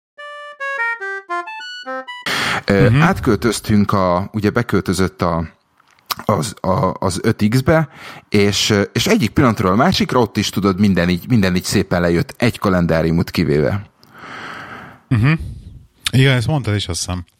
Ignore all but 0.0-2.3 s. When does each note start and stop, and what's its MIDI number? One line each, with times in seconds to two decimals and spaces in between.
0.18 0.52 74
0.60 0.77 73
0.78 0.93 70
1.00 1.18 67
1.29 1.40 65
1.47 1.59 81
1.60 1.82 90
1.86 2.00 60
2.08 2.22 83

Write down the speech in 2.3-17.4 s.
Uh-huh. Átköltöztünk a, ugye beköltözött a, az, a, az 5X-be, és, és egyik pillanatról a másikra ott is tudod, minden így, minden így szépen lejött, egy kalendáriumot kivéve. Igen, ezt mondtad is, azt hiszem.